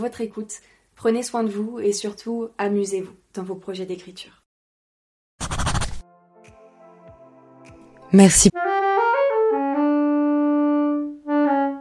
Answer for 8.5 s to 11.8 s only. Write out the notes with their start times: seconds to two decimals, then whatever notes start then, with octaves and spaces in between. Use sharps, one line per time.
8.55 F4
8.65 G4
8.81 G4
8.98 A#4
9.14 C#5
9.30 A4
9.51 C#4
9.74 D4
11.25 D4
11.46 C#4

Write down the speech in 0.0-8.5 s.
votre écoute. Prenez soin de vous et surtout amusez-vous dans vos projets d'écriture. Merci